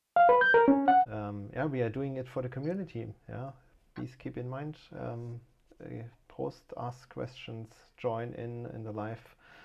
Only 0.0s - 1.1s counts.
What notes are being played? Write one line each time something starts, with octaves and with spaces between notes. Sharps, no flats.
F5
B4
G6
A#4
C#4
F#5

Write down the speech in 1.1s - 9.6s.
Um, yeah, we are doing it for the community. Yeah, please keep in mind. Um, uh, post, ask questions, join in in the live